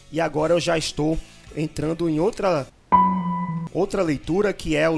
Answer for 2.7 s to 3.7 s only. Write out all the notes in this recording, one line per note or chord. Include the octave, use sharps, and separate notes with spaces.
F#3 B5
F3
E3